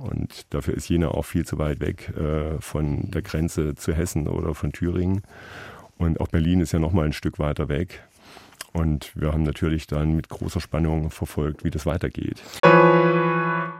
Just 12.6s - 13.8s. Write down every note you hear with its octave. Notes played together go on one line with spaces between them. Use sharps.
E3 F3 B4 C#5